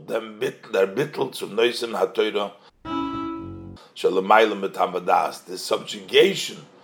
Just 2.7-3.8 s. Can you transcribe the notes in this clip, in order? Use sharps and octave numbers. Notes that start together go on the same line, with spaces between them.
C#4 E4
F#1